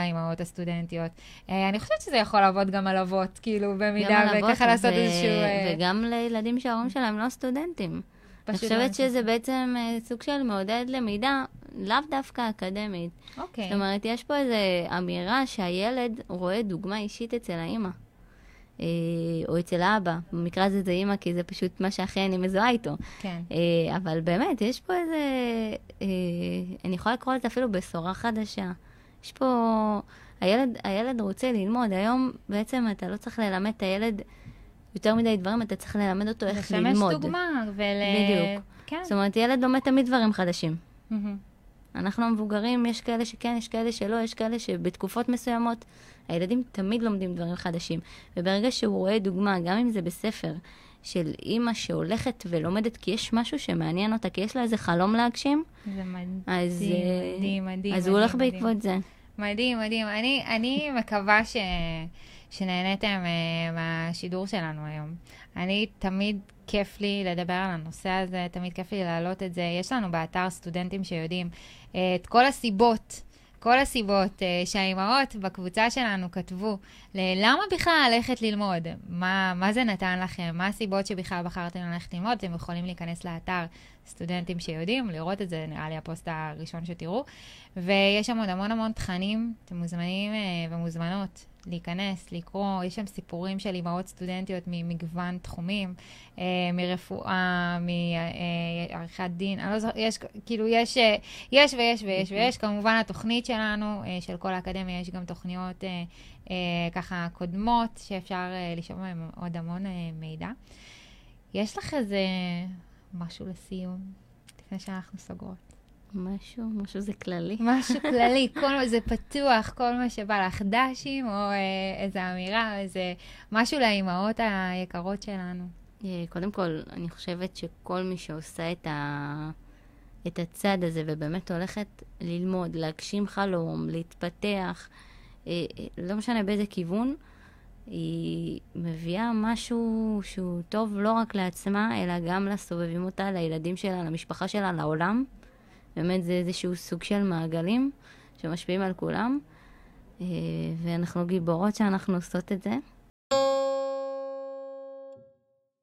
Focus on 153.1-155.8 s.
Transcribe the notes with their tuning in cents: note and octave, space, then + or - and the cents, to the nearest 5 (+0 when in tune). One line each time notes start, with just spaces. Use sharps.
C#4 -40